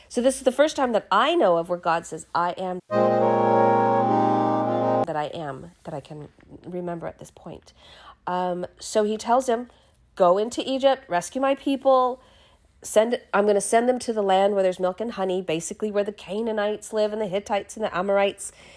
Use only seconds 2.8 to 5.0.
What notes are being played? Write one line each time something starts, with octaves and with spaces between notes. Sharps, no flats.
A#2 G#3 C4 C5 D#5
C5
A#4 C#5
D#4 G4
F4
D#4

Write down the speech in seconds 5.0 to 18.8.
that I am, that I can remember at this point. Um, so he tells him, Go into Egypt, rescue my people, send I'm going to send them to the land where there's milk and honey, basically where the Canaanites live and the Hittites and the Amorites